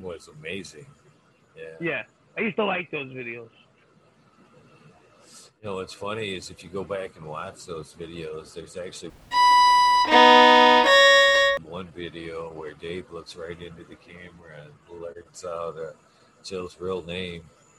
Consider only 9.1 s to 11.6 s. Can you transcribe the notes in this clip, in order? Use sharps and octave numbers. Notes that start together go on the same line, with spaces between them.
B5
B3 D#4
C#5 A#6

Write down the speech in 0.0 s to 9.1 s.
was amazing. Yeah. Yeah, I used to like those videos. You know what's funny is if you go back and watch those videos, there's actually